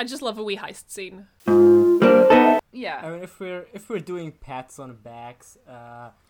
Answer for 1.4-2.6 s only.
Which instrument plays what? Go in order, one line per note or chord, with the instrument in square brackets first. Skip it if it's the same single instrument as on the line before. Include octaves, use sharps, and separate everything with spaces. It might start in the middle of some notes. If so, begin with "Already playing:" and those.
[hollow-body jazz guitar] G#2 [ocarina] F4
[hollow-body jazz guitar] G3 A#3 D4 [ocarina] C5
[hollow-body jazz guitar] B3 D#4 A4
[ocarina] E5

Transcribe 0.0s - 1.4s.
I just love a wee heist scene.